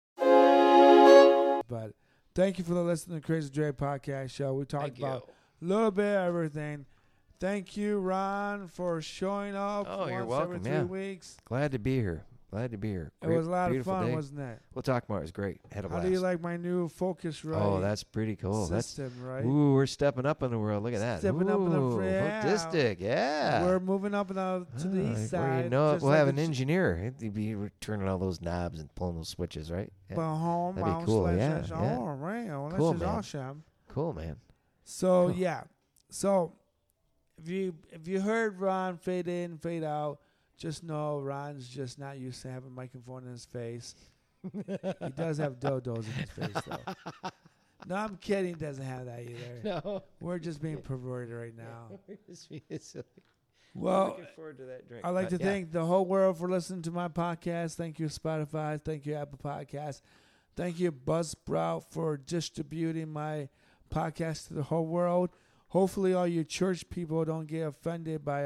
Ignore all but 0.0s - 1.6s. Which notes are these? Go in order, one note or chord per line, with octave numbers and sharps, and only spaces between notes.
C#4 F4 G#4 C5
C#5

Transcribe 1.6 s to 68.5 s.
but thank you for the listening to the Crazy Dre podcast show. We talked Thank about a little bit of everything. Thank you, Ron, for showing up Oh, once you're every welcome, three yeah. weeks. Glad to be here. Glad to be here. It was a lot of fun, day. wasn't it? We'll talk more. It was great. Had a How blast. do you like my new Focusrite? Oh, that's pretty cool. That's right? ooh, we're stepping up in the world. Look at that. Stepping up in the Ooh, fr- yeah. Autistic, yeah. We're moving up now to the ah, east before side. You know we'll like have an engineer. He'd be turning all those knobs and pulling those switches, right? Yeah. Well, home, That'd be cool, yeah, yeah. Oh, right. Well, Cool, this is man. awesome. Cool, man. So Cool. yeah, So, if you if you heard Ron fade in, fade out, just know Ron's just not used to having a microphone in his face. he does have dodos in his face, though. No, I'm kidding. He doesn't have that either. No, We're just being perverted right now. It's being silly. Well, looking forward to that drink. I'd like but to yeah. thank the whole world for listening to my podcast. Thank you, Spotify. Thank you, Apple Podcasts. Thank you, Buzzsprout, for distributing my podcast to the whole world. Hopefully, all you church people don't get offended by